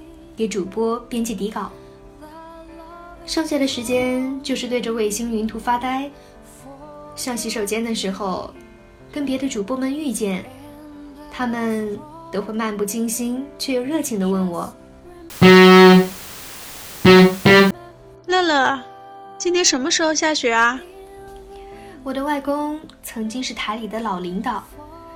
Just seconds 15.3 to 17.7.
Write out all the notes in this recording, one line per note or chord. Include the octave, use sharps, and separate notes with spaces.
F#3
F#3
G3